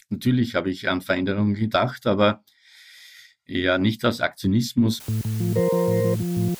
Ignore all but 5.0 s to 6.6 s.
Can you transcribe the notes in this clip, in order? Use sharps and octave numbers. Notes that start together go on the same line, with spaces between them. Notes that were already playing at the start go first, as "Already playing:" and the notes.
A2
A2
F3
F3 A#4 C5
F3
A2
F3
F3
A2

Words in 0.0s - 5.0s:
natürlich habe ich an Veränderungen gedacht, aber ja nicht aus Aktionismus